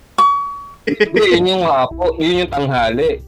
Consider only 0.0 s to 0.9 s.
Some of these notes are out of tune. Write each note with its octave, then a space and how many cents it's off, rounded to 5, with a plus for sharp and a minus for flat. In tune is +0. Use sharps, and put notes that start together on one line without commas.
C#6 +35